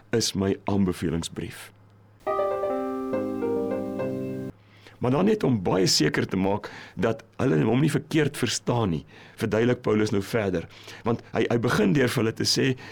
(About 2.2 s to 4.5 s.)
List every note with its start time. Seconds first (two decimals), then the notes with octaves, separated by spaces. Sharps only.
2.27 G4 D#5
2.39 D5
2.51 C5
2.63 D5
2.70 C4
3.13 G#2 C5
3.42 A#4
3.56 G3
3.71 C5
3.99 C3 C5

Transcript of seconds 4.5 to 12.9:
Maar dan net om baie seker te maak dat hulle hom nie verkeerd verstaan nie, verduidelik Paulus nou verder. Want hy hy begin deur vir hulle te sê